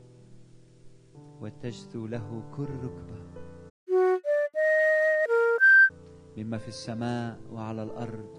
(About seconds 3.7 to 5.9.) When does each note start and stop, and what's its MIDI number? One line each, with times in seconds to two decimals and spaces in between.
3.89 4.14 66
4.26 4.46 74
4.55 5.25 75
5.28 5.57 70
5.60 5.84 91